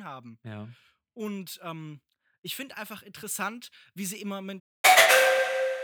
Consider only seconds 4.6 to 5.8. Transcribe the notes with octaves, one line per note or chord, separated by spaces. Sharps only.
F#5
E5
C5